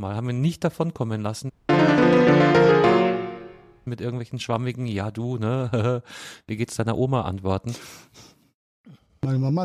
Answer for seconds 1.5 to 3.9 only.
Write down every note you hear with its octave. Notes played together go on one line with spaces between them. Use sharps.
D3 F3 F4
D#4
D4
D3 F3 B3
B3
D3 F3 D4
F4
D3 F3 A#4
G#4
A#2 F#3 F4